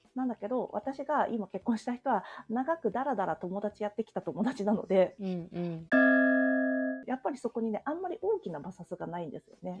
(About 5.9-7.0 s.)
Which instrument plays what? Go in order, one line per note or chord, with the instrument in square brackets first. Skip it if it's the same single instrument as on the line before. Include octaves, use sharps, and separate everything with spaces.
[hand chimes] C4 D#5 E5 G#6 A6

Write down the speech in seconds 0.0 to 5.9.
なんだけど、私が今結婚した人は、長くだらだら友達やってきた友達なので、うんうん。